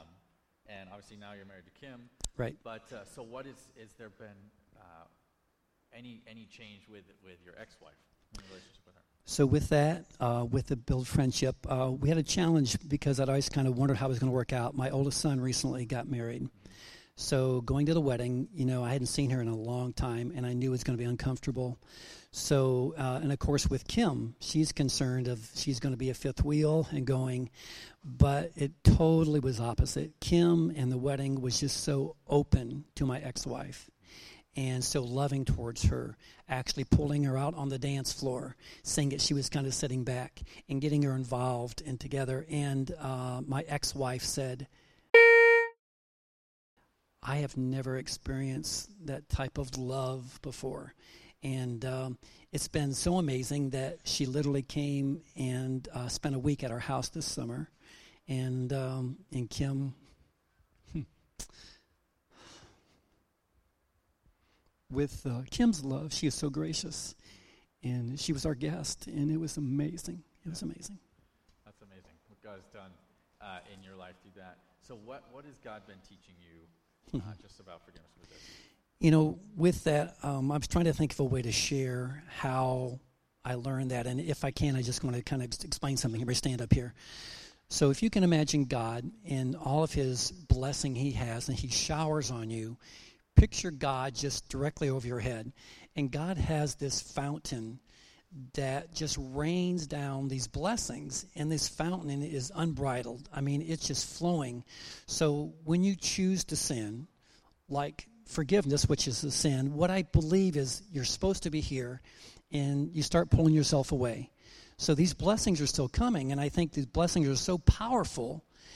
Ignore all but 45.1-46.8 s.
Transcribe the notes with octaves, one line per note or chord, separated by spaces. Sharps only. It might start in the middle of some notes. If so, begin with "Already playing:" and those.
A#4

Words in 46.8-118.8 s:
I have never experienced that type of love before. And um, it's been so amazing that she literally came and uh, spent a week at our house this summer. And, um, and Kim, with uh, Kim's love, she is so gracious. And she was our guest, and it was amazing. It was amazing. That's amazing what God has done uh, in your life through that. So what, what has God been teaching you uh, just about forgiveness with this? You know, with that, um, I was trying to think of a way to share how I learned that. And if I can, I just want to kind of explain something. Everybody stand up here. So if you can imagine God and all of his blessing he has, and he showers on you, picture God just directly over your head. And God has this fountain that just rains down these blessings, and this fountain is unbridled. I mean, it's just flowing. So when you choose to sin, like forgiveness, which is a sin, what I believe is you're supposed to be here, and you start pulling yourself away. So these blessings are still coming, and I think these blessings are so powerful